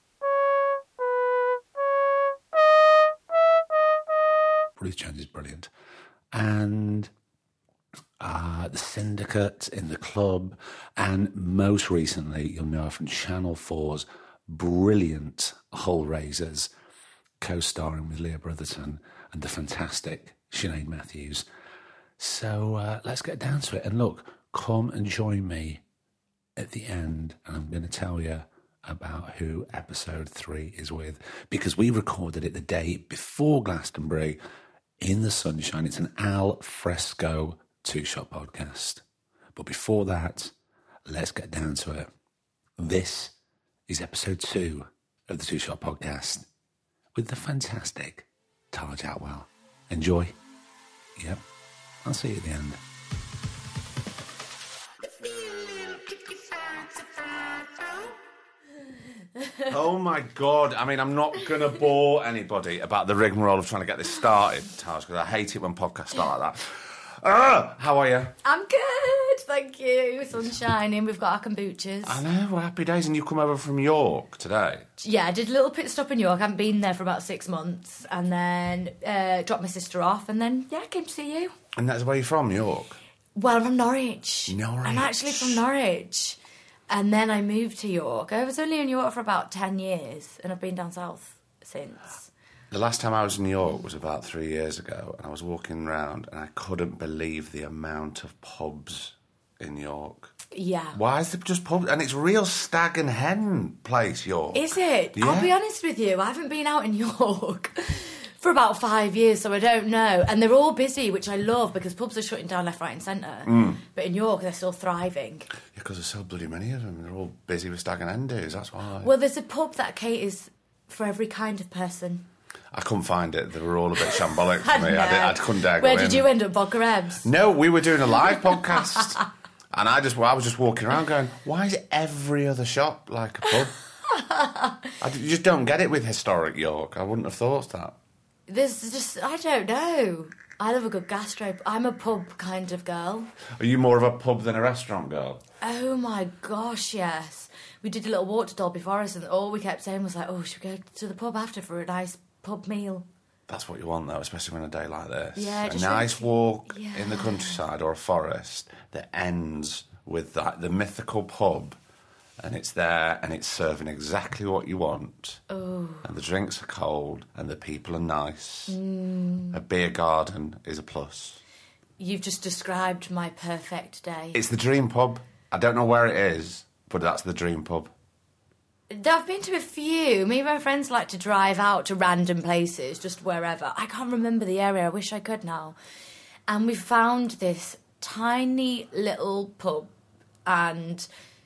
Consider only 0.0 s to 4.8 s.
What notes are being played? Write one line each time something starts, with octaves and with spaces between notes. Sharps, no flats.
C#5
B4
C#5
D#5
E5
D#5
D#5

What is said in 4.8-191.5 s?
Ruth Jones is brilliant. And uh, The Syndicate in the Club. And most recently, you'll know her from Channel 4's brilliant Hullraisers, co starring with Leah Brotherton and the fantastic Sinead Matthews. So uh, let's get down to it. And look, come and join me at the end, and I'm going to tell you about who episode three is with because we recorded it the day before Glastonbury in the sunshine. It's an al fresco two shot podcast. But before that, let's get down to it. This is episode two of the two shot podcast with the fantastic Taj Atwal. Enjoy. Yep. I'll see you at the end. Oh my god! I mean, I'm not going to bore anybody about the rigmarole of trying to get this started, Taj, because I hate it when podcasts start like that. Ah, how are you? I'm good, thank you. Sun's shining. We've got our kombuchas. I know, happy days, and you come over from York today. Yeah, I did a little pit stop in York. I haven't been there for about six months, and then uh, dropped my sister off, and then yeah, came to see you. And that's where you're from, York. Well, I'm from Norwich. Norwich. I'm actually from Norwich, and then I moved to York. I was only in York for about ten years, and I've been down south since. The last time I was in New York was about three years ago, and I was walking around, and I couldn't believe the amount of pubs in York. Yeah. Why is it just pubs? And it's real stag and hen place, York. Is it? Yeah. I'll be honest with you, I haven't been out in York for about five years, so I don't know. And they're all busy, which I love because pubs are shutting down left, right, and centre. Mm. But in York, they're still thriving. Yeah, Because there's so bloody many of them. They're all busy with stag and hen dues. That's why. Well, there's a pub that caters for every kind of person. I couldn't find it. They were all a bit shambolic for me. I, I couldn't dare Where did in. you end up, Ebs? No, we were doing a live podcast, and I just I was just walking around going, "Why is every other shop like a pub?" I you just don't get it with historic York. I wouldn't have thought that. There's just, I don't know. I love a good gastro. I'm a pub kind of girl. Are you more of a pub than a restaurant girl? Oh my gosh, yes. We did a little walk to Dalby Forest, and all we kept saying was like, "Oh, should we go to the pub after for a nice pub meal?" That's what you want, though, especially on a day like this. Yeah, a nice really- walk Yeah. in the countryside or a forest that ends with that the mythical pub, and it's there and it's serving exactly what you want. Oh, and the drinks are cold and the people are nice. Mm. A beer garden is a plus. you've just described my perfect day. It's the dream pub. I don't know where it is, but that's the dream pub. I've been to a few. Me and my friends like to drive out to random places, just wherever. I can't remember the area. I wish I could now. And we found this tiny little pub, and